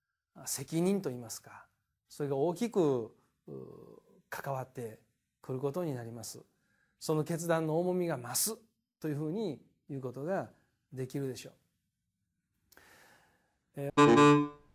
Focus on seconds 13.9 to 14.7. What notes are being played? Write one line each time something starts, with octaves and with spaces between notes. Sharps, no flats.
D3
A#2
D3